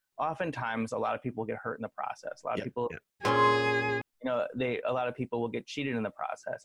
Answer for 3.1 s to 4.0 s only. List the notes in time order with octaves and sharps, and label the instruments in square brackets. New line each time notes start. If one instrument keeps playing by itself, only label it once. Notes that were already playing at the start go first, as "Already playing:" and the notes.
[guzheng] A#2 C#4 C6 [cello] G#4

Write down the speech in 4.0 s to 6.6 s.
you know they a lot of people will get cheated in the process.